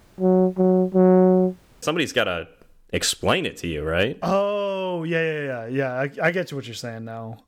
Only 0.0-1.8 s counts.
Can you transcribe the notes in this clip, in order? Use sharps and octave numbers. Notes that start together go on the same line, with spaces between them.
F#3
F#3
F#3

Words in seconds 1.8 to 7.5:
Somebody's got to explain it to you right? Oh yeah yeah yeah yeah. I, I get you what you're saying now.